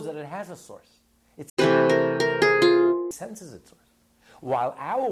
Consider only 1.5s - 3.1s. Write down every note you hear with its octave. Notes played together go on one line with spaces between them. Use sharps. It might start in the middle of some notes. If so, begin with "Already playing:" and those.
C3 E3 A3 B4
A#4
A#4
G#4
F4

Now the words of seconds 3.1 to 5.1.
senses its source. While our